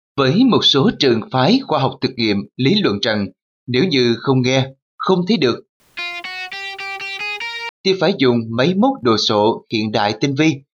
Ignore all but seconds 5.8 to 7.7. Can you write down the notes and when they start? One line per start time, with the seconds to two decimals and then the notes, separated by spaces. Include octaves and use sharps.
5.99 F4
6.25 F#4
6.53 G4
6.80 G4
7.01 G4
7.20 G#4
7.41 A#4